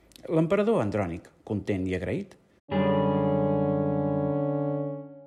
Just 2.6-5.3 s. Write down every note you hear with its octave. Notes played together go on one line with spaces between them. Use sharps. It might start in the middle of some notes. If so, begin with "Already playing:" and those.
F#2 D3 G3 C#4 G#4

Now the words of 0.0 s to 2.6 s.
L'emperador Andrònic, content i agraït,